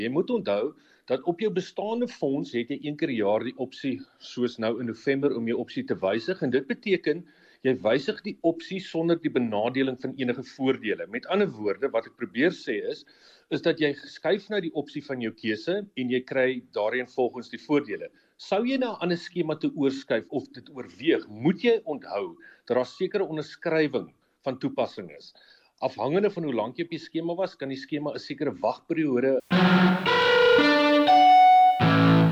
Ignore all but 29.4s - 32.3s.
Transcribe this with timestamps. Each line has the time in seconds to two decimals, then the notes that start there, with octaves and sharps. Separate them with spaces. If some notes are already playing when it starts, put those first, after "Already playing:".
29.52 F3 F#3
30.07 A#4 B4
30.58 D4
31.08 F#5
31.82 A2 E3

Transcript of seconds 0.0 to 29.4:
Jy moet onthou dat op jou bestaande fonds het jy een keer per jaar die opsie soos nou in November om jou opsie te wysig en dit beteken jy wysig die opsie sonder die benadeling van enige voordele. Met ander woorde, wat ek probeer sê is is dat jy skuif na die opsie van jou keuse en jy kry daarin volgens die voordele. Sou jy na 'n ander skema toe oorskuif of dit oorweeg, moet jy onthou dat daar sekere onderskrywing van toepassing is. Afhangende van hoe lank jy op die skema was, kan die skema 'n sekere wagperiode